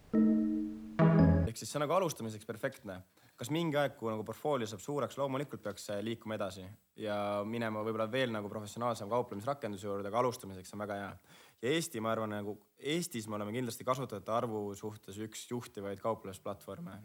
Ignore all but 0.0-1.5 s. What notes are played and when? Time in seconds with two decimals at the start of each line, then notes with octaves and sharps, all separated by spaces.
0.14 A3 D#4
0.99 E3 G#3
1.19 F2 C#4 G#5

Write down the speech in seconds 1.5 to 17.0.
ehk siis see on nagu alustamiseks perfektne kas mingi aeg, kui nagu portfoolio saab suureks, loomulikult peaks see liikuma edasi ja minema võib-olla veel nagu professionaalsema kauplemisrakenduse juurde, aga alustamiseks on väga hea. ja Eesti, ma arvan, nagu Eestis me oleme kindlasti kasutajate arvu suhtes üks juhtivaid kauplemisplatvorme,